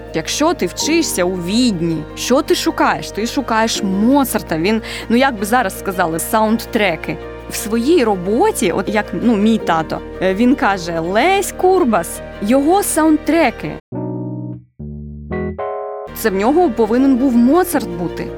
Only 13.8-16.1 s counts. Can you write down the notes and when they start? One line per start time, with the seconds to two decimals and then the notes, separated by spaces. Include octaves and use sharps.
13.92 B2 F#3 D4 D#4
14.80 D2
15.30 E2 E3 G#3 F#4 B6
15.59 G#4 C#5 D#5 E5 F#5 C6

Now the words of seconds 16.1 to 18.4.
Це в нього повинен був Моцарт бути.